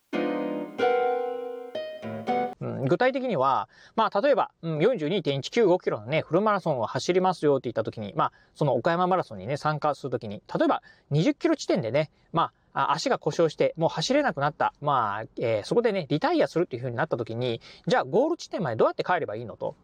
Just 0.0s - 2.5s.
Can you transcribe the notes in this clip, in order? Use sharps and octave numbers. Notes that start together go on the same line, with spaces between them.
F3 G#3 B3 D4 D#4 F4
C4 A#4 B4 D5 F#5
D#5
D#2 A2
D2 G3 B3 F#5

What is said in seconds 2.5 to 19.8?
うん、具体的には、まあ例えば、うん、42.195キロのね、フルマラソンを走りますよって言った時に、まあ、その岡山マラソンにね、参加するときに、例えば 20キロ地点でね、まあ、足が故障して、もう走れなくなった。まあ、えー、そこでね、リタイアするっていう風になった時に、じゃあゴール地点までどうやって帰ればいいのと。